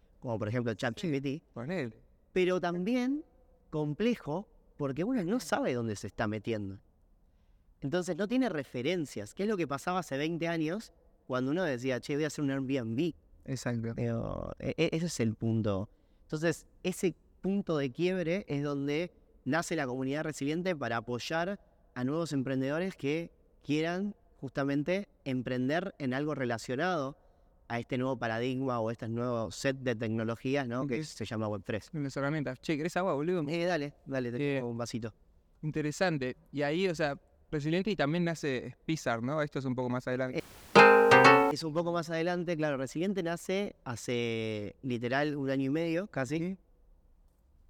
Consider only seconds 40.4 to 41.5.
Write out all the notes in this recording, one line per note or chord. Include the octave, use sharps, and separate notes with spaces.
G#3 C4 A#4 G#5 A5
C3 B3 G4
C#4 F#4 A4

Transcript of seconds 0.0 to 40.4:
como por ejemplo ChatGPT, Ponele. Pero también complejo porque uno no sabe dónde se está metiendo. Entonces no tiene referencias. ¿Qué es lo que pasaba hace 20 años cuando uno decía, che, voy a hacer un Airbnb? Exacto. Pero, e- e- ese es el punto. Entonces, ese punto de quiebre es donde nace la comunidad resiliente para apoyar a nuevos emprendedores que quieran justamente emprender en algo relacionado a este nuevo paradigma o este nuevo set de tecnologías ¿no? que se llama Web3. Las herramientas. Che, ¿querés agua, boludo? Eh, dale, dale, te Eh, un vasito. Interesante. Y ahí, o sea, Resiliente y también nace Pizar, ¿no? Esto es un poco más adelante.